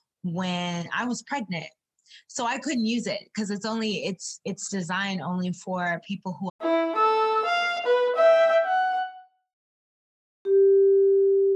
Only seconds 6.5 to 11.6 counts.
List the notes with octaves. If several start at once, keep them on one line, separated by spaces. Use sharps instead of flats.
E4
A4 E6
F5
B4
E5 G5
F#5
G4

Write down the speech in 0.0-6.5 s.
when i was pregnant. So i couldn't use it because it's only it's it's designed only for people who